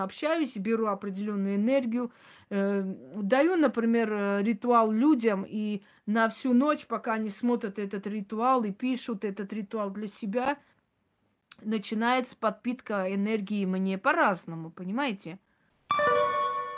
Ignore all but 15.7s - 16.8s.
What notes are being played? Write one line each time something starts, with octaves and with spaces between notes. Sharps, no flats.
D6
D5
B4
C#6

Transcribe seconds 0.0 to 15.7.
общаюсь, беру определенную энергию, э, даю, например, э, ритуал людям, и на всю ночь, пока они смотрят этот ритуал и пишут этот ритуал для себя, начинается подпитка энергии мне по-разному, понимаете?